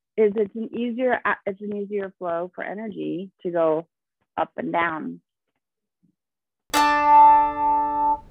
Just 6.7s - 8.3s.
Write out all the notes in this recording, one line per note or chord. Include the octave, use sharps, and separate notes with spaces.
D4 A4 A5